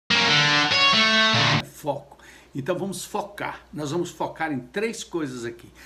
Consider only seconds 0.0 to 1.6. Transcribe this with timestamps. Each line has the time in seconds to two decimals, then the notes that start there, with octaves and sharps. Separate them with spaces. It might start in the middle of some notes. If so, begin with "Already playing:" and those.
0.11 A#3 C#4
0.28 D3
0.72 C#5
0.94 A3
1.35 A#2 D3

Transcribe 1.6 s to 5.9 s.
Foco. Então vamos focar. Nós vamos focar em três coisas aqui.